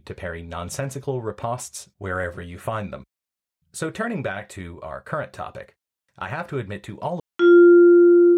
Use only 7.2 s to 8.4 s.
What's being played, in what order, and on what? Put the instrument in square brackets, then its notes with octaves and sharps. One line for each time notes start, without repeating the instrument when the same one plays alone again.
[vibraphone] F4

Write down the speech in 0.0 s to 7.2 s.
to parry nonsensical ripostes wherever you find them. So, turning back to our current topic, I have to admit to all